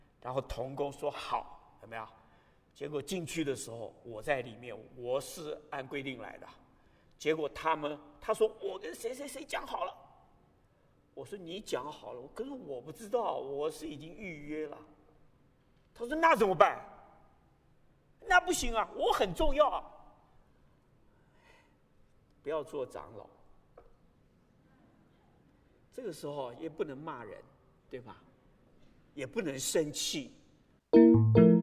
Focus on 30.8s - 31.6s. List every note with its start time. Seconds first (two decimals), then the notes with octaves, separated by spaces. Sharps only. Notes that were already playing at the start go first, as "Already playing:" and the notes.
30.93 A#3 E4 A#4
31.14 A2
31.35 F3 A3 E4 A#4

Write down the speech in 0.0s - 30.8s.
然后童工说好，有没有？结果进去的时候，我在里面，我是按规定来的，结果他们他说我跟谁谁谁讲好了，我说你讲好了，可是我不知道，我是已经预约了，他说那怎么办？那不行啊，我很重要啊。不要做长老，这个时候也不能骂人，对吧？也不能生气，